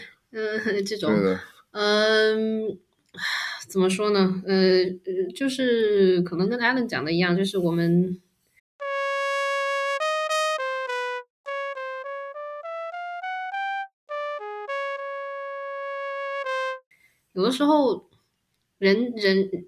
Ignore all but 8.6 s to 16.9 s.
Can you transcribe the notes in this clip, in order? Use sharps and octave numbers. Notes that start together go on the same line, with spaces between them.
C#5
D#5
D#5
C5
B4
C#5
C5
C#5
D5
E5
F5
F#5
G5
D5
G#4
C#5
C#5
C5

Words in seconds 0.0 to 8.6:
嗯， 这种，嗯，怎么说呢？呃，就是可能跟 Allen 讲的一样，就是我们